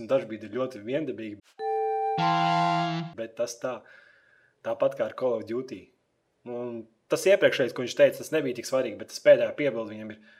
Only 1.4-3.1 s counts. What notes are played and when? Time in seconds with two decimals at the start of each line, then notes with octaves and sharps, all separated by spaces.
1.59 A4 G5
2.19 E3 F5 A5 C6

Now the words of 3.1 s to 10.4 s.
bet tas tā, tāpat kā ar Call of Duty. Un tas iepriekšējais, ko viņš teica, tas nebija tik svarīgi, bet tas pēdējā piebilde viņam ir,